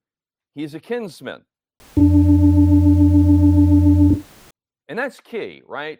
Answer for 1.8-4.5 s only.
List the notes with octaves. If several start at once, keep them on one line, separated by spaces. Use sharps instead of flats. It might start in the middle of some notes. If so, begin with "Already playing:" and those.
F2 D4